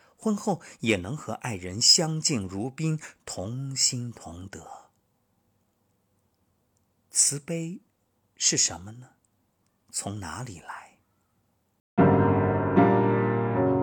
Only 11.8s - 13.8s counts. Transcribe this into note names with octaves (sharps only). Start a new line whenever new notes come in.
G#1 F#2 D3 G3 A#3
A#2 G3 A#3 D4
F#2 C#3 F#3